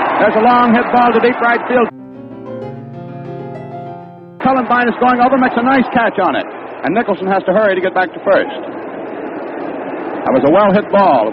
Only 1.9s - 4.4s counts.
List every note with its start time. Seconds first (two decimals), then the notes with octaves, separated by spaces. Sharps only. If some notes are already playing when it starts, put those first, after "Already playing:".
Already playing: C3
1.99 G3
2.14 A#2 C#4
2.31 G3 E4
2.46 A#2 C5
2.62 C#3 G#4
2.77 C#3
2.93 F3
3.08 C#3
3.25 F3 G4
3.39 A#2 G#4
3.55 F3 E5
3.71 F3 F5
3.86 F3 G5
4.03 F3
4.18 F3